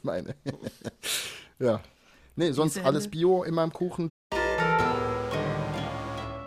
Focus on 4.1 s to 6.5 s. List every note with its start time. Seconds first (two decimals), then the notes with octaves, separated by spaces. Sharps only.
4.32 B1 F4 G4 B4 D#5 A5 A#5
4.58 E3 A4 A#4
4.79 C#2 A2 B3 G4 G#4 A#4 E6
5.31 D3 D#3 G3 D#5 C#6
5.73 C#4 D5 F5
6.17 E5